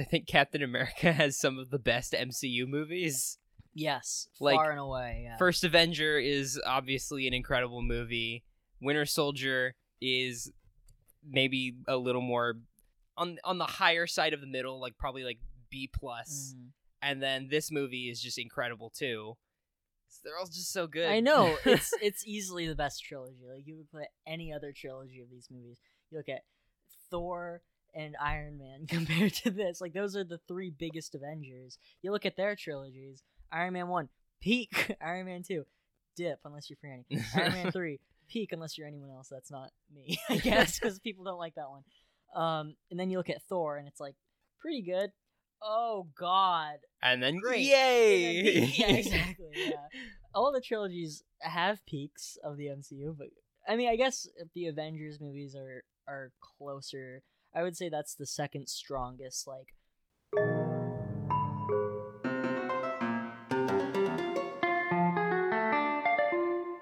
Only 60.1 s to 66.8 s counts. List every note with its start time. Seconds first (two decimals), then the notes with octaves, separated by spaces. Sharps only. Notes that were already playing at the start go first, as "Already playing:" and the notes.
60.33 B2 D#3 F3 G#4 D#5
60.95 A#1 G#2 D3
61.30 B5
61.69 G#4 C5
62.24 C3
62.44 C3
62.57 F#4
62.69 C5
62.83 E5
63.01 A#2
63.51 C3
63.68 G2
63.80 C#4
63.94 G3
64.06 E2
64.18 F4
64.36 C#5
64.63 F4
64.91 F3
65.17 G#4
65.31 F#4
65.52 A3
65.72 D4
66.06 F5
66.19 D5
66.32 F4